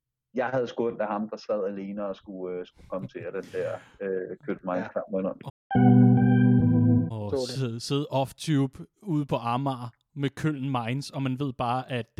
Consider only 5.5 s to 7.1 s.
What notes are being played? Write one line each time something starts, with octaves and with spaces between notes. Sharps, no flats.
G5
B2 G3 B3 F#5
B2 G3 B3 G5
A2 E3 B3